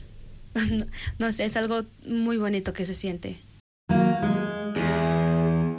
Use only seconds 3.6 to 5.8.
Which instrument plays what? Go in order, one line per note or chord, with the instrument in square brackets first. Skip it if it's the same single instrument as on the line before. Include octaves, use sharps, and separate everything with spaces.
[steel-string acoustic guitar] F#3 A#3
G#3
[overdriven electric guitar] E2 [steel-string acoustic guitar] G#4